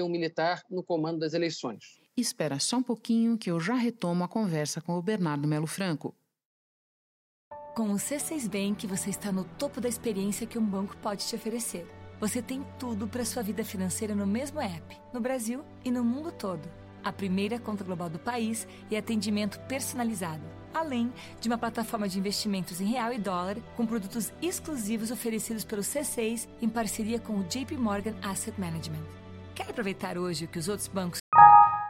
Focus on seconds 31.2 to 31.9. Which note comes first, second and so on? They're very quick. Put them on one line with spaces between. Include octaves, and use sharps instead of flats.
D#6 A#5 G#5